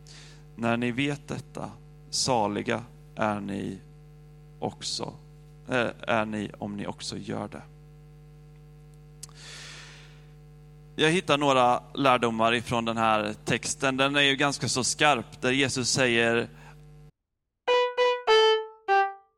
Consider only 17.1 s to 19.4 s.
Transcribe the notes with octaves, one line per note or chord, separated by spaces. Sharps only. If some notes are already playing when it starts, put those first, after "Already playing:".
B4
B4
A4
G4